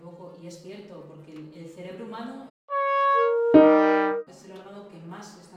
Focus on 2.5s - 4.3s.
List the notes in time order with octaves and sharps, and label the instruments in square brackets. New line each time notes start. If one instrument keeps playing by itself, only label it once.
[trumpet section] C#5
[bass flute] A#4
[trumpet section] G3 [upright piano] D#4